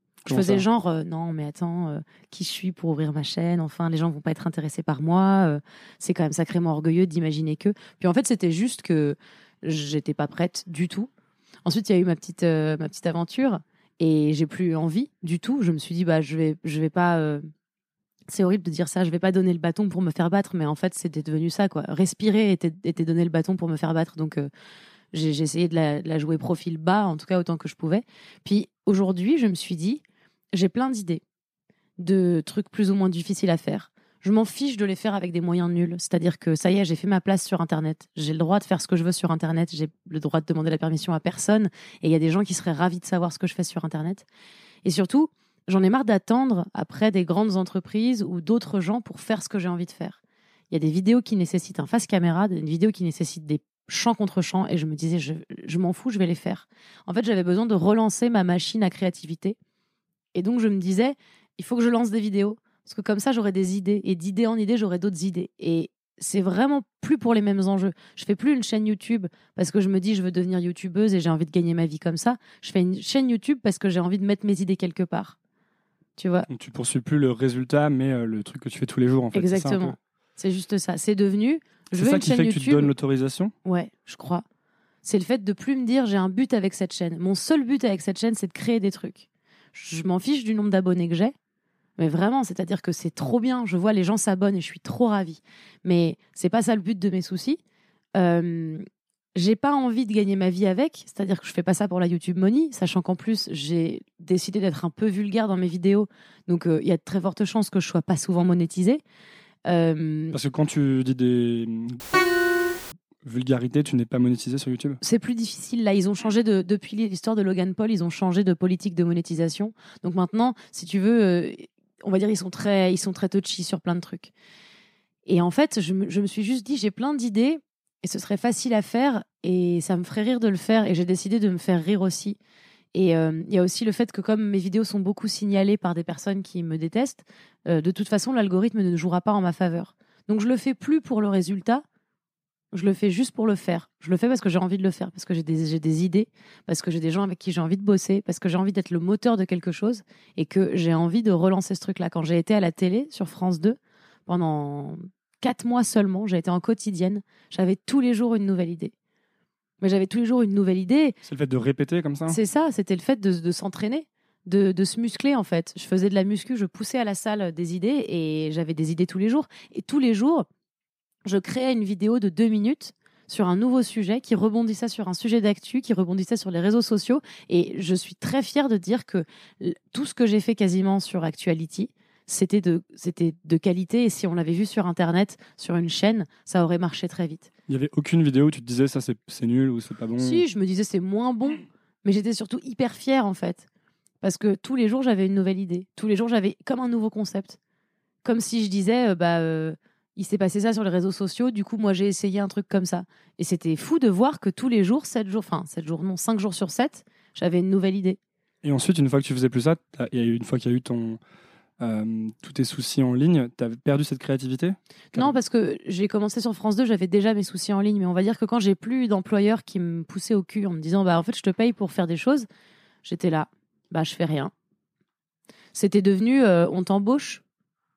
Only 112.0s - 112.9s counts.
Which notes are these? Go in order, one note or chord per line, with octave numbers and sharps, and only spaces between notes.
F4 F#4